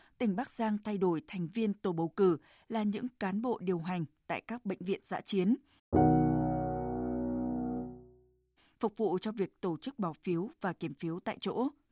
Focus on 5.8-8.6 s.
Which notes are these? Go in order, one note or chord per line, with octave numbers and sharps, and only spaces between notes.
B1 D#3 F#5